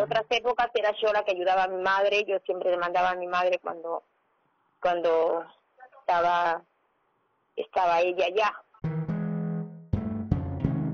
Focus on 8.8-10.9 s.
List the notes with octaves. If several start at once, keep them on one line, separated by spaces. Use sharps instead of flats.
D#3 E3
E3 G#3
G2 A3
F2 C#3 F3
C3 D#3 G#3 C#4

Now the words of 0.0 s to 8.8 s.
En otras épocas era yo la que ayudaba a mi madre, yo siempre le mandaba a mi madre cuando cuando estaba estaba ella ya.